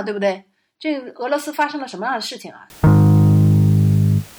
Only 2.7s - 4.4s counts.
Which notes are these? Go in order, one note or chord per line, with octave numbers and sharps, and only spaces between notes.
G#2 D#3